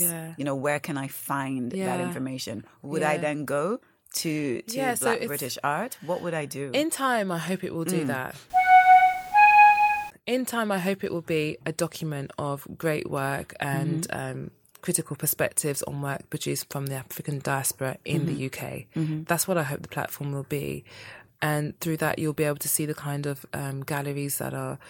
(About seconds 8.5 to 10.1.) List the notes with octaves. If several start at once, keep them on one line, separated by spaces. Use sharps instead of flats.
F#5
G#5